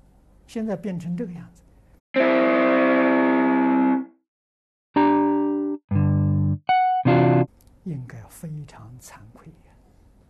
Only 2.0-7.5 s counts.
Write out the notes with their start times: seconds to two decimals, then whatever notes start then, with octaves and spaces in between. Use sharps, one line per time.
2.16 C4 E4
4.96 D4 G4 A#5
5.91 G2 D3
6.69 F#5
7.05 C3 E3 D4 F4 F#4